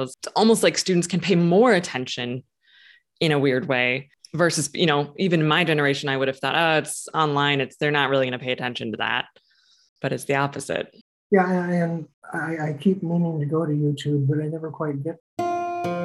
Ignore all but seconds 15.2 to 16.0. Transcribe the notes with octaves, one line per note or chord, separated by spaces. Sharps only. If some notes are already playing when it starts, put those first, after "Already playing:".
F4
F3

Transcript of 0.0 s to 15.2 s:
As it's almost like students can pay more attention in a weird way versus you know even my generation i would have thought oh it's online. It's they're not really going to pay attention to that. But it's the opposite yeah and I, I, keep meaning to go to youtube but i never quite get